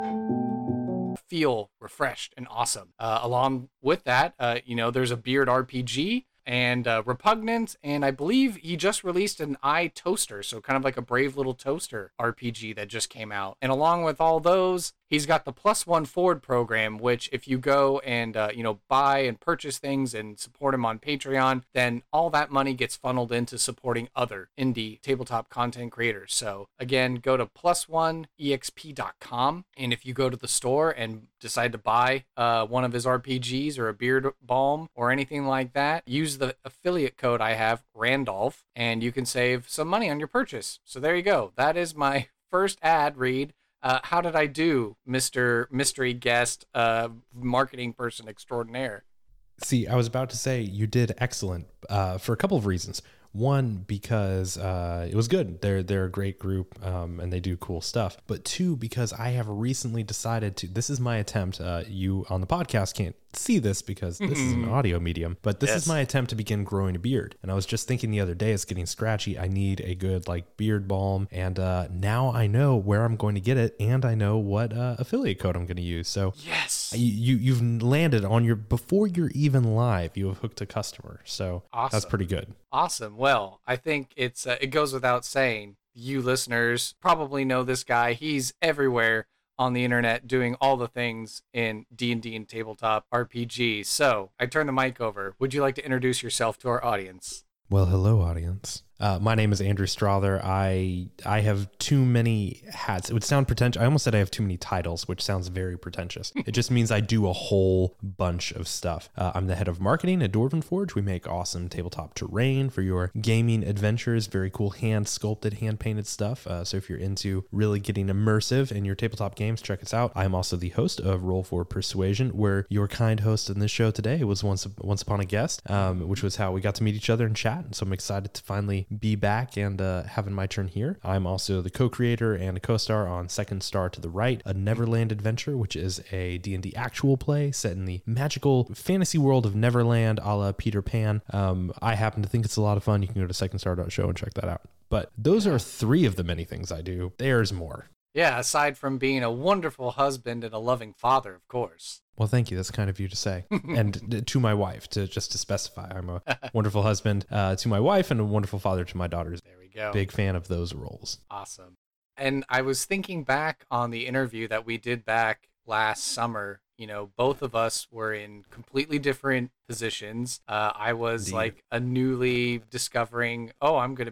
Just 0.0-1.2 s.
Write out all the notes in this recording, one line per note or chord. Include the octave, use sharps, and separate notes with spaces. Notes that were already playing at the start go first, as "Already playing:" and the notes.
Already playing: A3 G5
A3
B2
A3
B2
F#3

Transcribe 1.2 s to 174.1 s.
feel refreshed and awesome. Uh, along with that, uh, you know, there's a beard RPG and uh, repugnant and i believe he just released an eye toaster so kind of like a brave little toaster rpg that just came out. And along with all those he's got the plus one forward program which if you go and uh, you know buy and purchase things and support him on patreon then all that money gets funneled into supporting other indie tabletop content creators. So again go to plus one exp.com and if you go to the store and decide to buy uh, one of his rpgs or a beard balm or anything like that use the affiliate code i have randolph and you can save some money on your purchase. So there you go. That is my first ad read uh, how did I do, Mister Mystery Guest, uh, marketing person extraordinaire? See, I was about to say you did excellent uh, for a couple of reasons. One, because uh, it was good. They're they're a great group um, and they do cool stuff. But two, because I have recently decided to. This is my attempt. Uh, you on the podcast can't see this because this is an audio medium, but this Yes. is my attempt to begin growing a beard. And I was just thinking the other day, it's getting scratchy. I need a good like beard balm, and uh, now I know where I'm going to get it, and I know what uh, affiliate code I'm going to use. So Yes, you, you you've landed on your before you're even live you have hooked a customer so that's pretty good awesome. Well, I think it's uh, it goes without saying. You listeners probably know this guy. He's everywhere on the internet doing all the things in D&D and tabletop RPG. So, I turn the mic over. Would you like to introduce yourself to our audience? well hello audience uh, my name is andrew strother. I i have too many hats. It would sound pretentious. I almost said i have too many titles which sounds very pretentious. It just means i do a whole bunch of stuff. Uh, i'm the head of marketing at dwarven forge. We make awesome tabletop terrain for your gaming adventures very cool hand sculpted hand painted stuff. Uh, so if you're into really getting immersive in your tabletop games check us out. I'm also the host of roll for persuasion where your kind host in this show today was once once upon a guest um, which was how we got to meet each other and chat. And so i'm excited to finally be back and uh, having my turn here. I'm also the co-creator and a co-star on second star to the right a neverland adventure which is a d&d actual play set in the magical fantasy world of neverland a la peter pan. Um, i happen to think it's a lot of fun. You can go to secondstar.show and check that out. But those are three of the many things i do. There's more. Yeah, aside from being a wonderful husband and a loving father, of course. Well, thank you. That's kind of you to say. and to my wife, to just to specify, I'm a wonderful husband uh, to my wife and a wonderful father to my daughters. There we go. Big fan of those roles. Awesome. And I was thinking back on the interview that we did back last summer. You know, both of us were in completely different positions. Uh, I was Indeed. like a newly discovering, oh, I'm going to